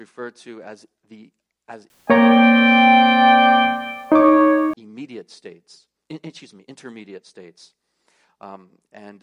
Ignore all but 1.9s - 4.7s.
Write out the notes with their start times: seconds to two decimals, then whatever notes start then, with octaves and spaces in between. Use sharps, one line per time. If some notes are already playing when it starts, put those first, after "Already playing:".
2.10 A#3 C4 C#5 D5 G5 A#5
4.12 D#4 C#5 D6